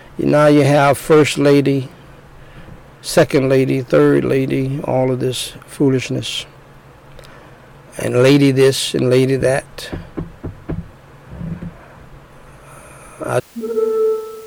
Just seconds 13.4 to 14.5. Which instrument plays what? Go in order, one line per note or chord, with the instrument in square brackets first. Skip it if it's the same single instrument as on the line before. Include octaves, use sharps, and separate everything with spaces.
[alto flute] A#3
A4
A#4
A4